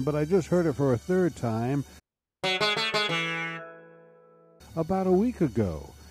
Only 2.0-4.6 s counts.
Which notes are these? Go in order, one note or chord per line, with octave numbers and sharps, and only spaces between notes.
F#3
G#3
A3
G#3
E3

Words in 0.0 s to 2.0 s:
but I just heard it for a third time